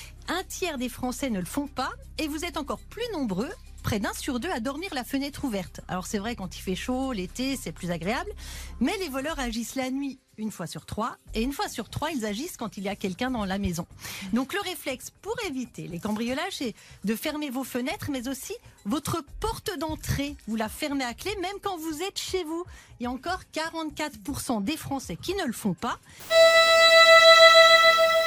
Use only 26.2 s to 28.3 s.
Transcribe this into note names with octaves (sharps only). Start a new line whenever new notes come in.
E5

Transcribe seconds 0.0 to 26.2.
un tiers des Français ne le font pas et vous êtes encore plus nombreux près d'un sur deux à dormir la fenêtre ouverte. Alors c'est vrai quand il fait chaud, l'été, c'est plus agréable, mais les voleurs agissent la nuit une fois sur trois, et une fois sur trois, ils agissent quand il y a quelqu'un dans la maison. Donc le réflexe pour éviter les cambriolages, c'est de fermer vos fenêtres, mais aussi votre porte d'entrée. Vous la fermez à clé, même quand vous êtes chez vous. Il y a encore 44% des Français qui ne le font pas,